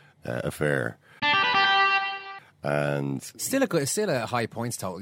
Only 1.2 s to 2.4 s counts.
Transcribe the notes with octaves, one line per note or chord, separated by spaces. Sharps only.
D4
G4
B4
G4
G4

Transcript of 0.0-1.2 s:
uh, affair,